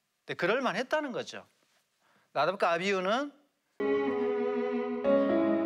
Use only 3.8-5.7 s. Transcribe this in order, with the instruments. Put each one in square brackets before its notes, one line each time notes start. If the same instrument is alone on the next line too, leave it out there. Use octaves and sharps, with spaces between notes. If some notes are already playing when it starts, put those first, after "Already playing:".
Already playing: [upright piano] G#3 [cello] C#4
[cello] B3
[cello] G#3 [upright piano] C#4
[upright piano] E4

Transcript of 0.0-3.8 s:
근데 그럴만 했다는 거죠. 나답과 아비우는